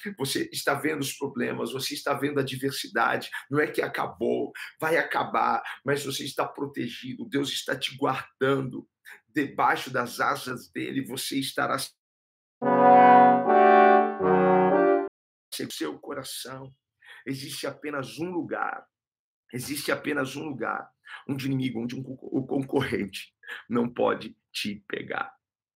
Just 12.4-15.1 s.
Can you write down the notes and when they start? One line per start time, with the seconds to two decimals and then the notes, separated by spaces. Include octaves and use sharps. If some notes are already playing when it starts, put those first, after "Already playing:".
12.63 C#3 F#3 B3
13.46 A3 D4 F#4 G4
14.21 F#2 D#3 F#3
14.71 D4 F4 G4